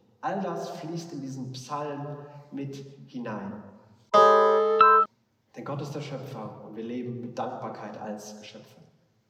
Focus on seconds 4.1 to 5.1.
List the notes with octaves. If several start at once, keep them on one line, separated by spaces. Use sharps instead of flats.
G#3 G4 A4 C#5 B5
B5 C6 E6 G6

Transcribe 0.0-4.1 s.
All das fließt in diesen Psalm mit hinein.